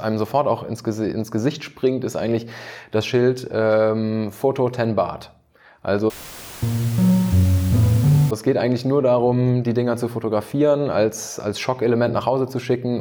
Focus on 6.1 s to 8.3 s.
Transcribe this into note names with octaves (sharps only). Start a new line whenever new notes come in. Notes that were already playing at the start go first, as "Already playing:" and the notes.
A#2
F#3
F#2
F2 A2 B3
D3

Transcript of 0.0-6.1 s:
einem sofort auch ins, ins Gesicht springt, ist eigentlich das Schild ähm, Foto 10 Baht. Also